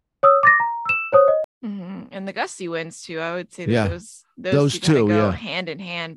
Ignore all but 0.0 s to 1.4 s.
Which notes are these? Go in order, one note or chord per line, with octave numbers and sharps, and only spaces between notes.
C#5 D#6 E6
D6 A6 A#6
A#5
E6 E7
C5 C#5 D#6
D#5